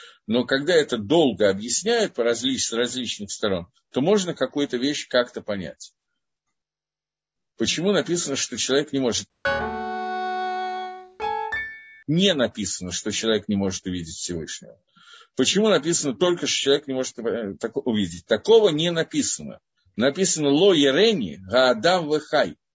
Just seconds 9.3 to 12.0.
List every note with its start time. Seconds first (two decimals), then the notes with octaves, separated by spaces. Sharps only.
9.45 D#1 C#5 G#5 F#6
9.60 A3 F#4
11.20 A4 G#5 A5
11.52 A6 C#7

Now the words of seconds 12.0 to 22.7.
Не написано, что человек не может увидеть Всевышнего. Почему написано только, что человек не может э, увидеть? Такого не написано. Написано «Ло ерени гаадам вехай».